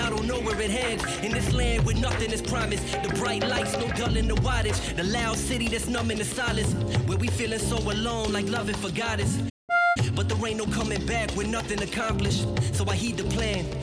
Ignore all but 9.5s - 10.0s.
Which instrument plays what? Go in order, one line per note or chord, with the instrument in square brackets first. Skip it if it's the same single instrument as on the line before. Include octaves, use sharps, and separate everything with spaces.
[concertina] F5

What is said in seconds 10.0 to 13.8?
But there ain't no coming back when nothing accomplished. So I heed the plan